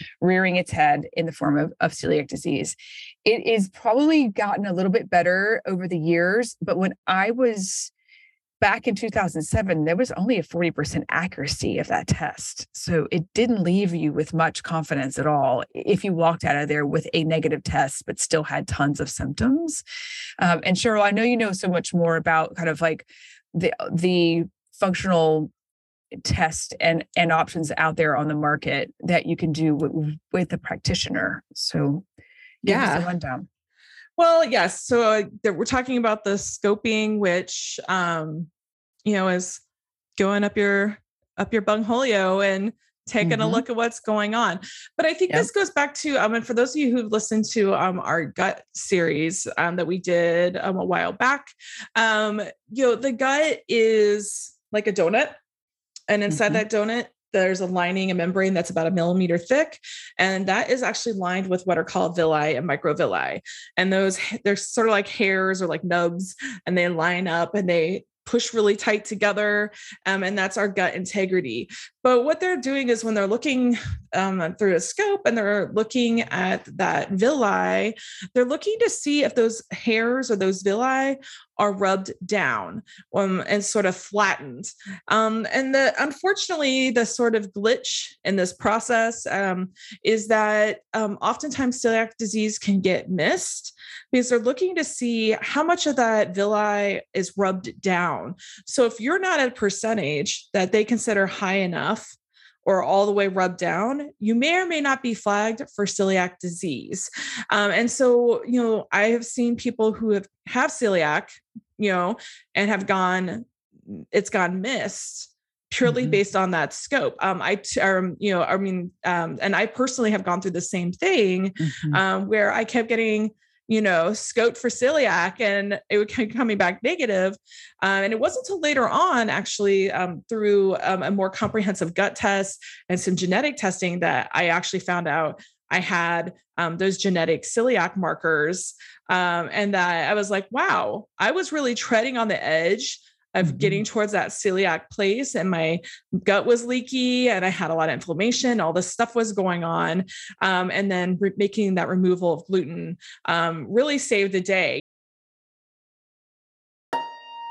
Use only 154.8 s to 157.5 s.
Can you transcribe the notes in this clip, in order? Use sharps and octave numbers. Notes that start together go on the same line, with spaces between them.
A#5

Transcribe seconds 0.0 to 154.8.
rearing its head in the form of, of celiac disease. It is probably gotten a little bit better over the years but when i was back in 2007, there was only a 40% accuracy of that test. So it didn't leave you with much confidence at all if you walked out of there with a negative test, but still had tons of symptoms. Um, and Cheryl, I know you know so much more about kind of like the, the functional test and and options out there on the market that you can do with, with a practitioner so yeah rundown well, yes. So uh, we're talking about the scoping, which um, you know is going up your up your bungholio and taking mm-hmm. a look at what's going on. But I think yep. this goes back to um, and for those of you who've listened to um our gut series um that we did um, a while back, um, you know, the gut is like a donut. And inside mm-hmm. that donut there's a lining, a membrane that's about a millimeter thick, and that is actually lined with what are called villi and microvilli. And those they're sort of like hairs or like nubs, and they line up and they push really tight together. Um, and that's our gut integrity. But what they're doing is when they're looking um, through a scope and they're looking at that villi, they're looking to see if those hairs or those villi are rubbed down um, and sort of flattened. Um, and the unfortunately, the sort of glitch in this process um, is that um, oftentimes celiac disease can get missed because they're looking to see how much of that villi is rubbed down. So if you're not at a percentage that they consider high enough or all the way rubbed down, you may or may not be flagged for celiac disease. Um, and so, you know, I have seen people who have have celiac, you know, and have gone, it's gone missed purely mm-hmm. based on that scope. Um, I, um, you know, I mean, um, and I personally have gone through the same thing mm-hmm. um, where I kept getting you know, scoped for celiac and it would keep coming back negative. Um, and it wasn't until later on, actually, um, through um, a more comprehensive gut test and some genetic testing, that I actually found out I had um, those genetic celiac markers. Um, and that I was like, wow, I was really treading on the edge of mm-hmm. getting towards that celiac place and my gut was leaky and I had a lot of inflammation. All this stuff was going on. Um, and then re- making that removal of gluten um, really saved the day.